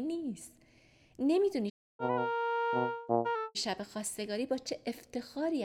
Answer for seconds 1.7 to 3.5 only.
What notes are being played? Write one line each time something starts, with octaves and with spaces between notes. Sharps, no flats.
B2 A#4
B4
A#4
B2
A#2
A#4
A4